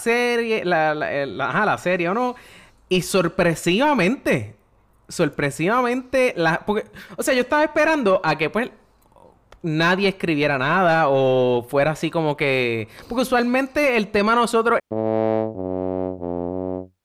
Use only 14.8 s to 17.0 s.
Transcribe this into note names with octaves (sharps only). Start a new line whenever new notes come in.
A2
F#2
F2
F#2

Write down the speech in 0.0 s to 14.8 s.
serie, la, la, eh, la- ajá, la serie o no. Y sorpresivamente, sorpresivamente, la, porque, o sea, yo estaba esperando a que pues nadie escribiera nada o fuera así como que... Porque usualmente el tema nosotros